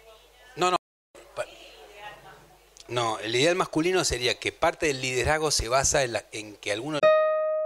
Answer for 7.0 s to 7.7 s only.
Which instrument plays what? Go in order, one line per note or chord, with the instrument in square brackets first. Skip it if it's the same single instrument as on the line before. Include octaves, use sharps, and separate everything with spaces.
[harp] D#5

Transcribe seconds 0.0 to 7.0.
no, no. No, el ideal masculino sería que parte del liderazgo se basa en, en que algunos